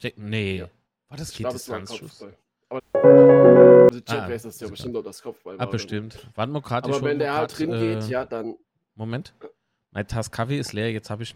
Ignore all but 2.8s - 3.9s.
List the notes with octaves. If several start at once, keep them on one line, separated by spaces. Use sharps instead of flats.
C#5
C#3 B4
C#5
F#3 B3 C#5
B4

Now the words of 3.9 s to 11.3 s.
der Chat ah, weiß das ja bestimmt auch das Kopfball. Ah, bestimmt. Wir gerade Aber wenn der halt drin geht, äh, ja, dann. Moment. Mein Tass Kaffee ist leer, jetzt habe ich